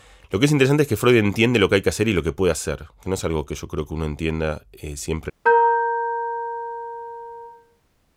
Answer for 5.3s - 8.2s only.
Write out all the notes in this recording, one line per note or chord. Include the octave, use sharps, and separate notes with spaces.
A#4 A#5 G6